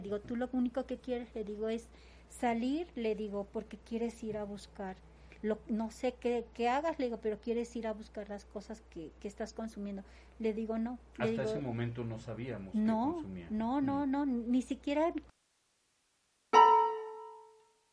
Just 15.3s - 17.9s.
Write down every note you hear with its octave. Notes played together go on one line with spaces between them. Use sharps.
A4 A#5 B5